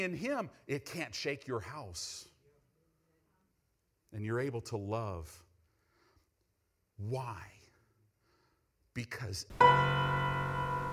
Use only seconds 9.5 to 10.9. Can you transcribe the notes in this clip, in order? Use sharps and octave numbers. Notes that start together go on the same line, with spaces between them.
F#1 B4 B5